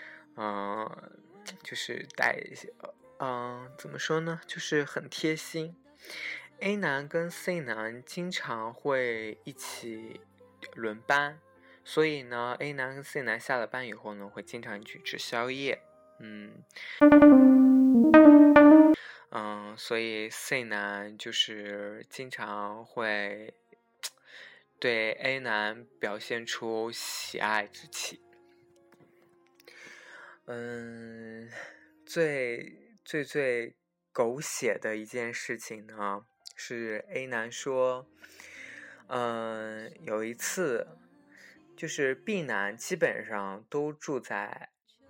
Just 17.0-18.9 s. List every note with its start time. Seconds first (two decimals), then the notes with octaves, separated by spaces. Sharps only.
17.01 D4
17.12 D4
17.22 D4
17.32 C4
17.95 A#3
18.04 D#4
18.14 D#4
18.25 D4
18.56 D4
18.71 D#4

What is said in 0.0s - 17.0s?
嗯，就是带一些，嗯，怎么说呢，就是很贴心。A 男跟 C 男经常会一起 轮班，所以呢，A 男跟 C 男下了班以后呢，会经常去吃宵夜，嗯。